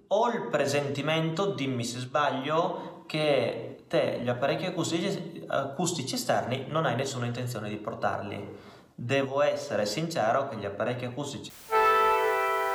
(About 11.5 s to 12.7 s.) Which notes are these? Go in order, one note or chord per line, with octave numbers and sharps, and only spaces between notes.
G4 A4 B4 E5 G5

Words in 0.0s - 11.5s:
ho il presentimento, dimmi se sbaglio, che te gli apparecchi acustici, acustici esterni non hai nessuna intenzione di portarli. Devo essere sincero che gli apparecchi acustici